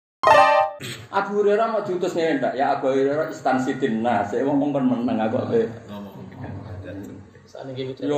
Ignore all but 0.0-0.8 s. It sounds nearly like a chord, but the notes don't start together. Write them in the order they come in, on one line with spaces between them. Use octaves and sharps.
C6 D#5 A5 D5 G5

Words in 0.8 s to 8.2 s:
Abu Hurairah mau diutus nyendak. Ya Abu Hurairah istansitin nas. Wong mong kon meneng aku. Yo